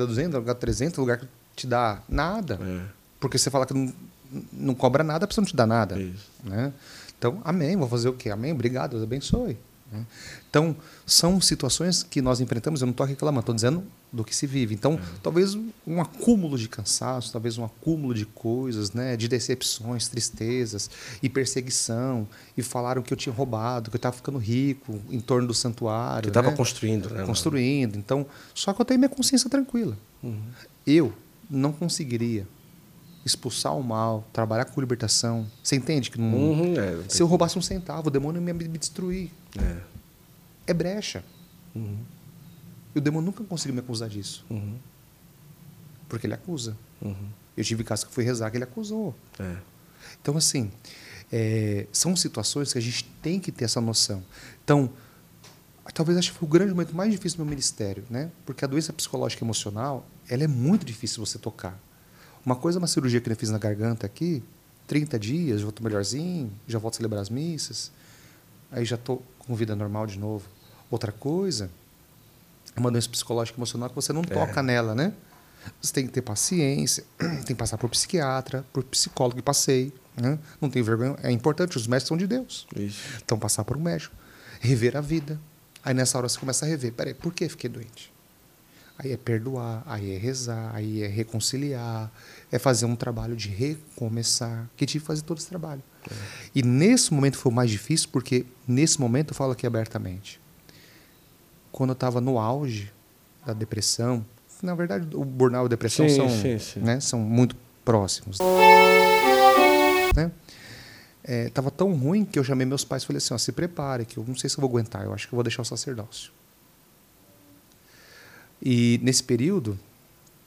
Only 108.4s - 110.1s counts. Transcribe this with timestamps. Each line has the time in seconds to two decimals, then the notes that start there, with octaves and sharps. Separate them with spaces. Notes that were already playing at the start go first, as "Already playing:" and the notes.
Already playing: F#3
108.57 A4
109.24 C4 G4
109.57 D4 F#4